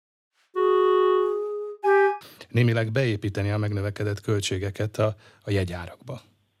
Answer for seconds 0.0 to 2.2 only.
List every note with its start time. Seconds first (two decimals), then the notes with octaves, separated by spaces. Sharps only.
0.56 F#4 G#4
1.84 G4 G#5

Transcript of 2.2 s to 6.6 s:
némileg beépíteni a megnövekedett költségeket a, a jegyárakba.